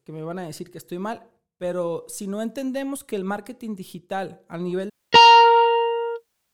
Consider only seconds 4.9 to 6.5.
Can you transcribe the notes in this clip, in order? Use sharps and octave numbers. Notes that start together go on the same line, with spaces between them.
A#4 A#5